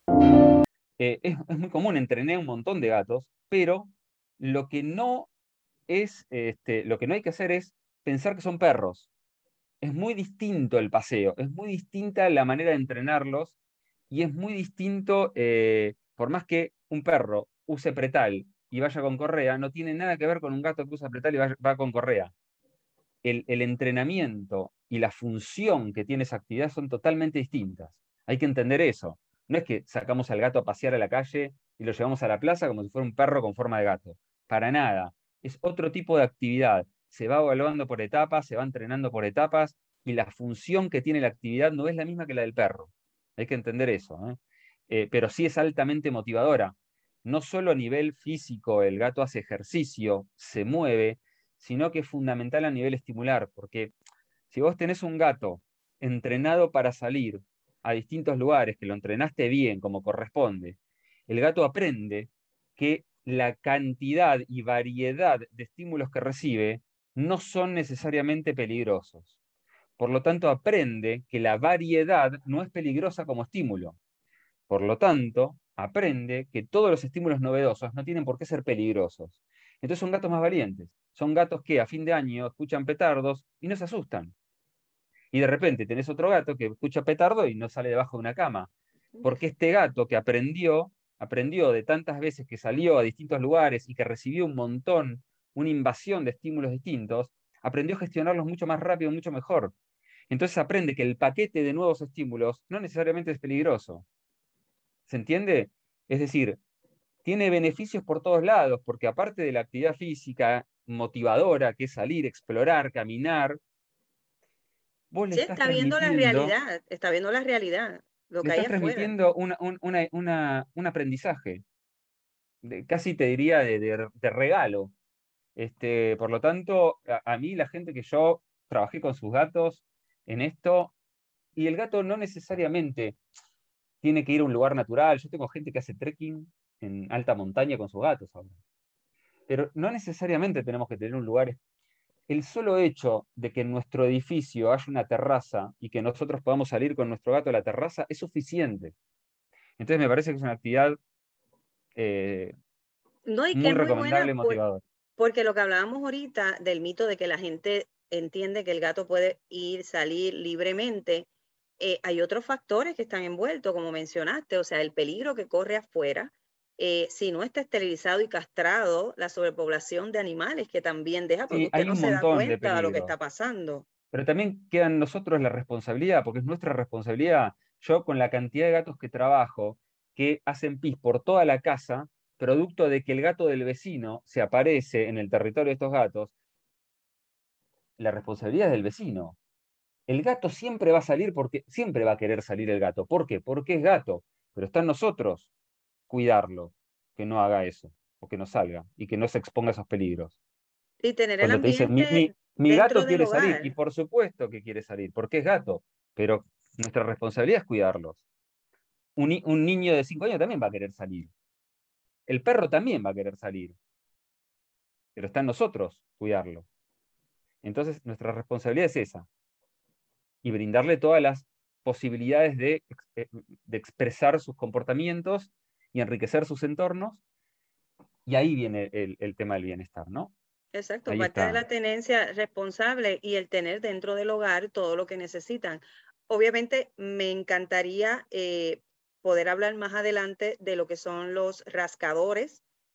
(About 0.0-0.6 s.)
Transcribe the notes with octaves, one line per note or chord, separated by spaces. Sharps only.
F2 D3 F5
D5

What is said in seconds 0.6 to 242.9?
Eh, es, es, muy común, entrené un montón de gatos, pero lo que no es, este, lo que no hay que hacer es pensar que son perros. Es muy distinto el paseo, es muy distinta la manera de entrenarlos y es muy distinto, eh, por más que un perro use pretal y vaya con correa, no tiene nada que ver con un gato que usa pretal y va, con correa. El, el, entrenamiento y la función que tiene esa actividad son totalmente distintas. Hay que entender eso. No es que sacamos al gato a pasear a la calle y lo llevamos a la plaza como si fuera un perro con forma de gato para nada. Es otro tipo de actividad. Se va evaluando por etapas, se va entrenando por etapas y la función que tiene la actividad no es la misma que la del perro. hay que entender eso. ¿eh? Eh, pero sí es altamente motivadora. No solo a nivel físico el gato hace ejercicio, se mueve, sino que es fundamental a nivel estimular, porque si vos tenés un gato entrenado para salir a distintos lugares, que lo entrenaste bien como corresponde, el gato aprende que la cantidad y variedad de estímulos que recibe no son necesariamente peligrosos. Por lo tanto, aprende que la variedad no es peligrosa como estímulo. Por lo tanto, aprende que todos los estímulos novedosos no tienen por qué ser peligrosos. Entonces son gatos más valientes. Son gatos que a fin de año escuchan petardos y no se asustan. Y de repente tenés otro gato que escucha petardo y no sale debajo de una cama. Porque este gato que aprendió, aprendió de tantas veces que salió a distintos lugares y que recibió un montón, una invasión de estímulos distintos, aprendió a gestionarlos mucho más rápido, mucho mejor. Entonces aprende que el paquete de nuevos estímulos no necesariamente es peligroso. ¿Se entiende? Es decir, tiene beneficios por todos lados, porque aparte de la actividad física motivadora, que es salir, explorar, caminar, vos le sí, está viendo la realidad, está viendo la realidad. Lo que le estás transmitiendo un, aprendizaje, casi te diría de, regalo. Este, por lo tanto, a, mí la gente que yo trabajé con sus gatos en esto, y el gato no necesariamente tiene que ir a un lugar natural. Yo tengo gente que hace trekking en alta montaña con sus gatos ahora. Pero no necesariamente tenemos que tener un lugar el solo hecho de que en nuestro edificio haya una terraza y que nosotros podamos salir con nuestro gato a la terraza es suficiente. Entonces me parece que es una actividad eh, muy recomendable y motivadora. Porque lo que hablábamos ahorita del mito de que la gente entiende que el gato puede ir, salir libremente, eh, hay otros factores que están envueltos, como mencionaste, o sea, el peligro que corre afuera, eh, si no está esterilizado y castrado, la sobrepoblación de animales que también deja, porque usted no se da cuenta de, lo que está pasando. Pero también queda en nosotros la responsabilidad, porque es nuestra responsabilidad. Yo con la cantidad de gatos que trabajo, que hacen pis por toda la casa, producto de que el gato del vecino se aparece en el territorio de estos gatos, la responsabilidad es del vecino. El gato siempre va a salir porque siempre va a querer salir el gato. ¿Por qué? Porque es gato, pero está en nosotros cuidarlo, que no haga eso, o que no salga, y que no se exponga a esos peligros. Y tener el ambiente mi, gato quiere salir, y por supuesto que quiere salir, porque es gato, pero nuestra responsabilidad es cuidarlos. Un, un niño de 5 años también va a querer salir. El perro también va a querer salir. Pero está en nosotros cuidarlo. Entonces, nuestra responsabilidad es esa. Y brindarle todas las posibilidades de, eh, de expresar sus comportamientos y enriquecer sus entornos. Y ahí viene el, tema del bienestar, ¿no? Exacto, parte de la tenencia responsable y el tener dentro del hogar todo lo que necesitan. Obviamente me encantaría eh, poder hablar más adelante de lo que son los rascadores,